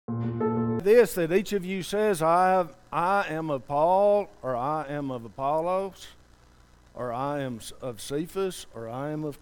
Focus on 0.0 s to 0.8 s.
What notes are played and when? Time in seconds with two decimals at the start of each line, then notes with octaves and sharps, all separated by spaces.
0.08 A#2
0.24 A#2
0.40 A#2 A4
0.57 A#2